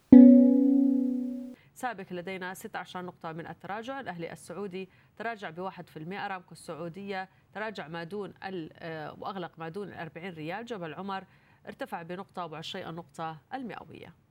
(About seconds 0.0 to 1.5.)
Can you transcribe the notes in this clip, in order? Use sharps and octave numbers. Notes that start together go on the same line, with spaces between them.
B3 C#4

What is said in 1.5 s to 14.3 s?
سابق لدينا 16 نقطة من التراجع. الأهلي السعودي تراجع بواحد في المئة أرامكو السعودية تراجع ما دون آه، وأغلق ما دون 40 ريال. جبل عمر ارتفع بنقطة وعشرين النقطة المئوية.